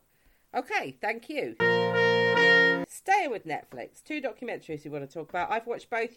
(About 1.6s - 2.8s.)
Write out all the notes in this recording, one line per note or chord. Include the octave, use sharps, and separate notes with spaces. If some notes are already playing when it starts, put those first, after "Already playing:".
Already playing: A#2 F3 A#4
A#4
C#3 F3 A#4